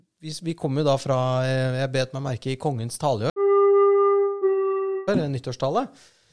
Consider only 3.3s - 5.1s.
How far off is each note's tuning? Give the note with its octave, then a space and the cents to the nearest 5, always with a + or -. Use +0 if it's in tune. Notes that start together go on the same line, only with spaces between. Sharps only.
G4 +35
G4 -25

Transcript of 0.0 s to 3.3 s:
vi, vi kommer jo da fra eh, Jeg bet meg merke i kongens tale i